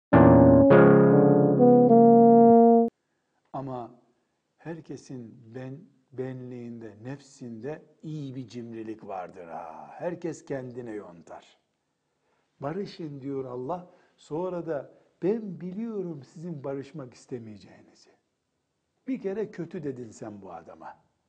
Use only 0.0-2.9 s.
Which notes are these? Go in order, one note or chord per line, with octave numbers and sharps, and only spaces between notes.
E2 A#2 C#4 D4
C#3 F3 G#3
D3
B3
A#3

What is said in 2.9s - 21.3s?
Ama herkesin ben benliğinde, nefsinde iyi bir cimrilik vardır ha. Herkes kendine yontar. Barışın diyor Allah. Sonra da ben biliyorum sizin barışmak istemeyeceğinizi. Bir kere kötü dedin sen bu adama.